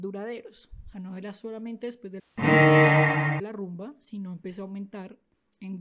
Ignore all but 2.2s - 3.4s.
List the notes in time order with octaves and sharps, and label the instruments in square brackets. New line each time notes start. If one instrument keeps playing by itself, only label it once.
[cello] D3 D#3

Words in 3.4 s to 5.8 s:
la rumba, sino empezó a aumentar en